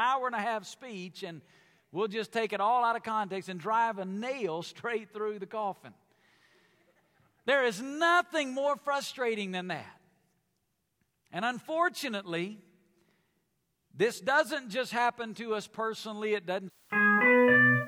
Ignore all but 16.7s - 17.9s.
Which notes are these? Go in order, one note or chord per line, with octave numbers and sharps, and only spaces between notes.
G#3 G#4
B3 B4
B2 D5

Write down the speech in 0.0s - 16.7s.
hour and a half speech, and we'll just take it all out of context and drive a nail straight through the coffin. There is nothing more frustrating than that. And unfortunately, this doesn't just happen to us personally, it doesn't